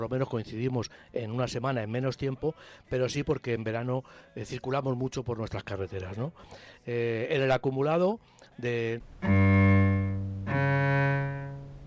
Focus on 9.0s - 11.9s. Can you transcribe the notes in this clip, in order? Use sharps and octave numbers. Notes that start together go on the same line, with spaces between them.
G2
C#3